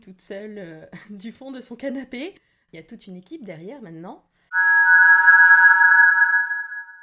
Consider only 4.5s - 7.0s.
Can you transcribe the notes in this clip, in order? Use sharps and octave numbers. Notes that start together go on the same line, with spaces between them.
A#5 E6 F#6 G#6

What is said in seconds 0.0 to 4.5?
toute seule du fond de son canapé. Il y a toute une équipe derrière maintenant.